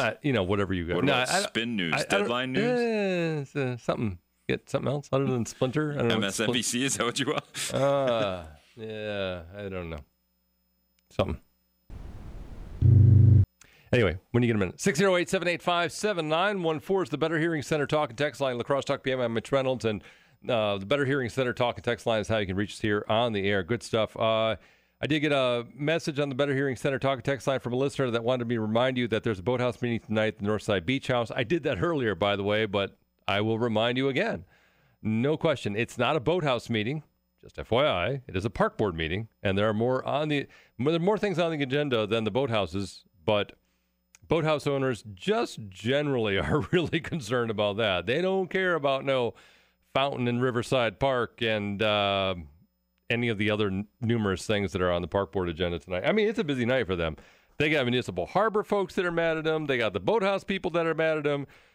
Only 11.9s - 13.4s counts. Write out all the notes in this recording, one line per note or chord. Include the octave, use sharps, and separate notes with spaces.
G2 B2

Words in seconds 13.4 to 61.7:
Anyway, when you get a minute. 608 785 7914 is the Better Hearing Center talk and text line. La Crosse Talk PM. I'm Mitch Reynolds. And uh, the Better Hearing Center talk and text line is how you can reach us here on the air. Good stuff. Uh, I did get a message on the Better Hearing Center talk and text line from a listener that wanted me to remind you that there's a boathouse meeting tonight at the Northside Beach House. I did that earlier, by the way, but I will remind you again. No question. It's not a boathouse meeting. Just FYI, it is a park board meeting, and there are more on the there are more things on the agenda than the boathouses. But boathouse owners just generally are really concerned about that. They don't care about no fountain in Riverside Park and uh, any of the other n- numerous things that are on the park board agenda tonight. I mean, it's a busy night for them. They got municipal harbor folks that are mad at them. They got the boathouse people that are mad at them.